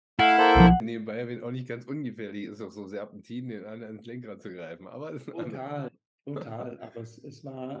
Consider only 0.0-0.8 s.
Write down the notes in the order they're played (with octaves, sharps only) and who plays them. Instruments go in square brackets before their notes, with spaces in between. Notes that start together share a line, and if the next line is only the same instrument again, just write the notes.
[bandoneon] A3 F5 [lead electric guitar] E4 [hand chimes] F#5
[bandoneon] A#3 A4 C5
[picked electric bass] B1 F3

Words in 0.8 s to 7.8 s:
nebenbei auch nicht ganz ungefährlich ist, auf so Serpentinen den anderen ins Lenkrad zu greifen. Aber Total, total. Aber es, es war